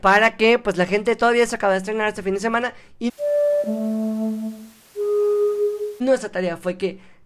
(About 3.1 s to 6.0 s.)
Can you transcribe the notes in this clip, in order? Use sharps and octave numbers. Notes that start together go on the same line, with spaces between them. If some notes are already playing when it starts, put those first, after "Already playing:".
D5
A3
G#4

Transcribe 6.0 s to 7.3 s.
nuestra tarea fue que